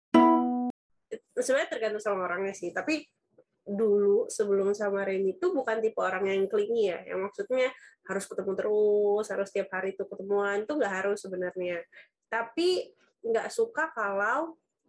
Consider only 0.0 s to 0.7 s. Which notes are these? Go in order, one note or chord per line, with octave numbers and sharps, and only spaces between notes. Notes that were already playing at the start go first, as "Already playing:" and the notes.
B3 E4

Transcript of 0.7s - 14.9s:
sebenarnya tergantung sama orangnya sih. Tapi dulu sebelum sama Reni itu bukan tipe orang yang clingy ya. Yang maksudnya harus ketemu terus, harus tiap hari itu ketemuan itu nggak harus sebenarnya. Tapi nggak suka kalau